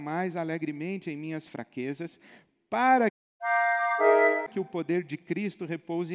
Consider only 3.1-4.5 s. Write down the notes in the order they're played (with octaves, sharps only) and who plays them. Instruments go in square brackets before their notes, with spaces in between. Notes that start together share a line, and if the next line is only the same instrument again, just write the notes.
[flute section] F5 A#5 D6 G6
D#4 G#4 A#4 E5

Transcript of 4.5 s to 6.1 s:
que o poder de Cristo repouse